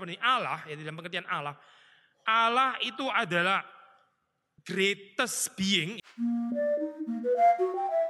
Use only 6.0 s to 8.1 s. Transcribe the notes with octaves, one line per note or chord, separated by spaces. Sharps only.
A#3
D5
D#4
A#3
B4
F5
F#4
G5
E5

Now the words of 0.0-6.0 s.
seperti ini, Allah, ya dalam pengertian Allah. Allah itu adalah greatest being,